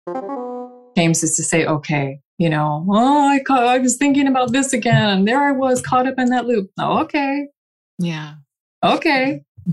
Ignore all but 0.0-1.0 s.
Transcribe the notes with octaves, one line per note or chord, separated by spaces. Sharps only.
F3
C4
G3
C#4
B3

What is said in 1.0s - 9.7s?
games is to say okay you know, oh, I, ca- I was thinking about this again. There I was caught up in that loop. Oh, okay. Yeah. Okay.